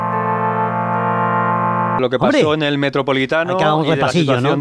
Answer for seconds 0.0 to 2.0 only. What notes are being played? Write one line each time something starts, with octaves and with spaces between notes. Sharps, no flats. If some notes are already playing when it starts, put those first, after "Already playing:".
Already playing: A#2 F3 A3
A4
A#4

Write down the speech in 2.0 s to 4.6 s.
lo que pasó Hombre, en el Metropolitano y de la situación